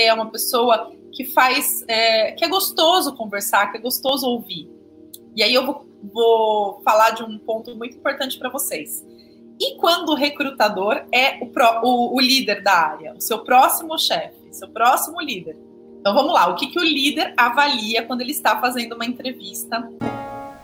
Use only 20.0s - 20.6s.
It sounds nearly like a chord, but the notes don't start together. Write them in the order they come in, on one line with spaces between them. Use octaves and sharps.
C#4 D#5 F5